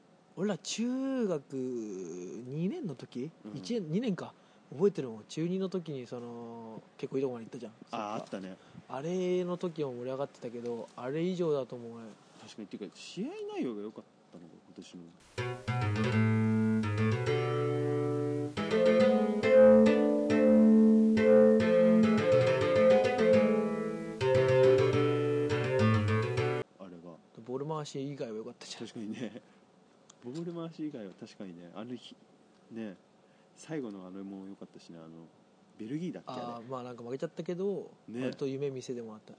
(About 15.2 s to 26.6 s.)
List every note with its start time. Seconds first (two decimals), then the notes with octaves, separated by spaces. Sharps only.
15.38 B2
15.68 B2
15.81 G#2
15.96 A2
16.04 B2
16.12 A2
16.83 G#2
16.98 A2
17.12 B2
17.26 B2 D3
18.57 E3 G#3
18.71 F3 A3
18.86 F3 A3
19.00 G#3 B3
19.43 A3 C4
19.86 B3 D4
20.30 A3 C4
21.17 A3 C4
21.60 F3 A3
22.03 E3 G#3
22.18 D3 F3
22.32 B2 D3
22.41 F3
22.47 C3 E3
22.61 D3 F3
22.76 F3 A3
22.90 G#3 B3
23.04 G#3 B3
23.18 F3 A3
23.33 E3 G#3
24.21 C3
24.35 C3 E3
24.48 C3
24.63 B2 D3
24.78 B2 D3
24.93 B2 D3
25.50 B2 D3
25.64 C3
25.79 A2
25.94 G#2
26.08 A2
26.22 B2
26.37 B2 D3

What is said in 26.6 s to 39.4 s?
あれが。ボール回し以外は良かったじゃん。確かにね。ボール回し以外は確かにね。あの日ね最後のあれも良かったしね。あのベルギーだっけあああまあなんか負けちゃったけど、ね。割と夢見せてもらった。